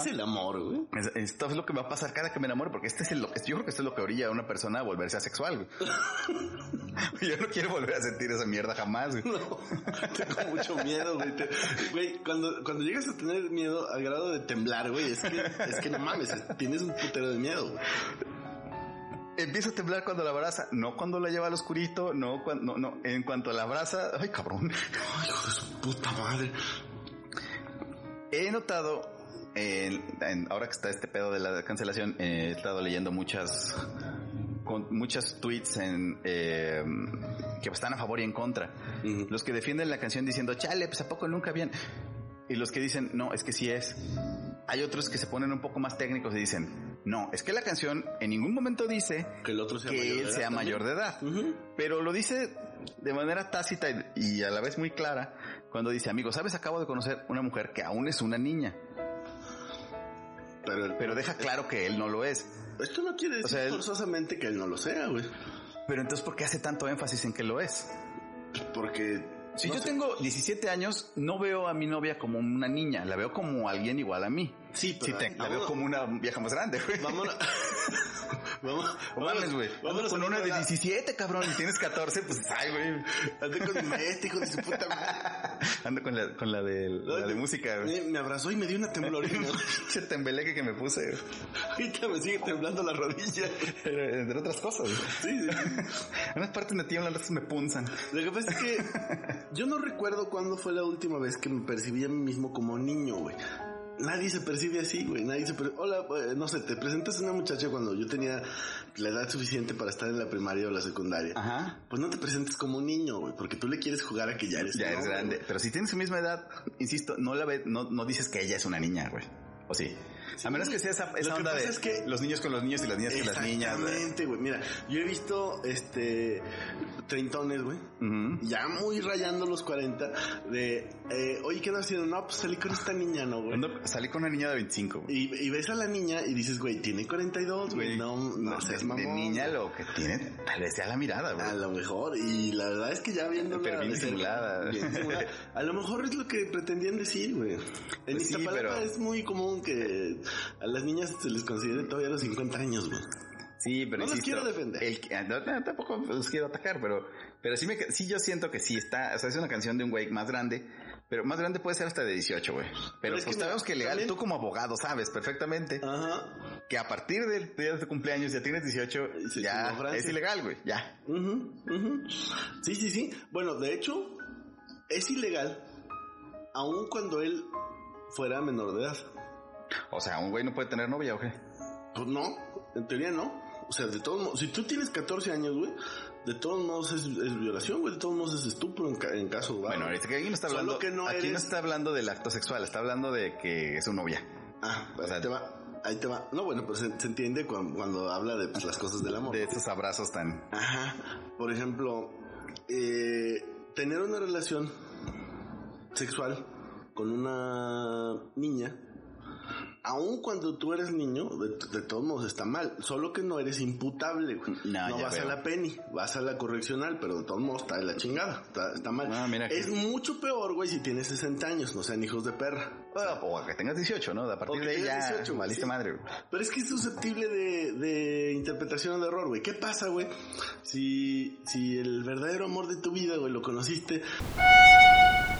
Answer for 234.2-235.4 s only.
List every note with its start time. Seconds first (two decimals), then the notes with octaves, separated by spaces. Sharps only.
234.41 F#5